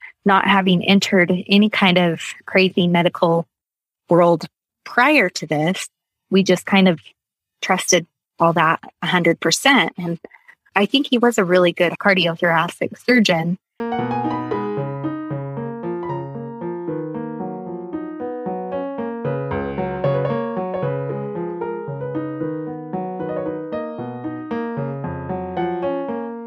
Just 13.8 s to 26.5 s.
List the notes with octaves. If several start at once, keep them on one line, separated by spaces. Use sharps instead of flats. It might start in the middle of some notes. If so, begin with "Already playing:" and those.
Already playing: A#3
F#5
B2
G#5
D#4
B5
G#3 B5
C#3
D#4
C#3
A#3
F3
B5
C#3 A#5
A#3
F3
D#3 B4
A#3
F#3
F3
D#4
B3
F#3
C#4
A#3
C#3 B4
C#2
F#3
C#3 C#5
B4
A#3 C#5
F#3
C#5
C#3 B4
G#3
F3
G#3 A#4
C#3
B4
D#4
D#3 B4
B3
F#3
D#3 B4
D#5
C#5
D#4 B4
A#3 D#5
B2
D#4
A#3
C#3
F2
F#3
F3 F#5
C#4
A#3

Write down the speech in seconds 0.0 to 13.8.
not having entered any kind of crazy medical world prior to this, we just kind of trusted all that 100%. And I think he was a really good cardiothoracic surgeon.